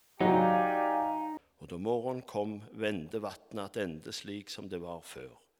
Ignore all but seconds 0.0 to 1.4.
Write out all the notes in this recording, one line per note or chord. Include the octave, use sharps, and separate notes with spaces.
F#3 D#4 G4 D5 F5 G#5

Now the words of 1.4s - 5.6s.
og da morgenen kom, vendte vannet tilbake slik som det var før.